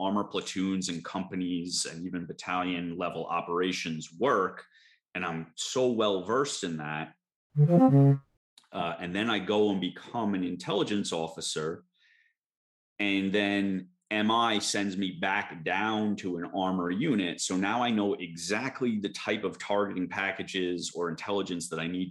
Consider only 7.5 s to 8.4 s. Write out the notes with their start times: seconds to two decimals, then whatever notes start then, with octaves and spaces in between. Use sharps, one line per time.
7.55 D3
7.67 F3
7.78 C4
7.90 C#3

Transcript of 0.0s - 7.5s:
armor platoons and companies and even battalion level operations work and i'm so well versed in that